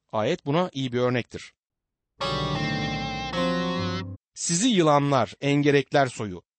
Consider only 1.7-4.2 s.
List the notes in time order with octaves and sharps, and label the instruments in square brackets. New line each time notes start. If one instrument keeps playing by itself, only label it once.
[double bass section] B1 D3 D#3 [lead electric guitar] G3 [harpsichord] F#4 G#4 C#5
[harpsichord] A2 [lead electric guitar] C4
[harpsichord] F3 C5 [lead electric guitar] F#3 [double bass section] C4
[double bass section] G2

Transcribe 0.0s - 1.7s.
ayet buna iyi bir örnektir.